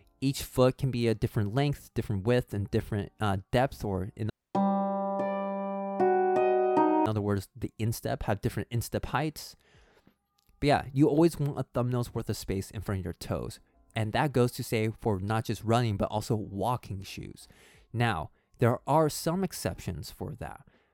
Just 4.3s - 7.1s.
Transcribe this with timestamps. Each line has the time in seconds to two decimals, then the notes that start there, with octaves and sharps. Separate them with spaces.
4.55 G3
5.19 D5
6.00 F#4
6.36 D#5
6.77 D#4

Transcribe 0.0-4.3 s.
Each foot can be a different length, different width, and different uh, depth, or in